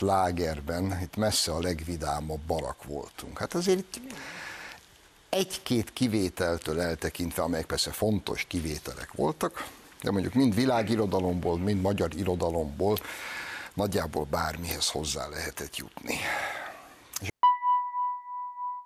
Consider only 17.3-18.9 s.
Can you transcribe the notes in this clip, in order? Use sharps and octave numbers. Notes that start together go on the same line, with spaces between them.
B5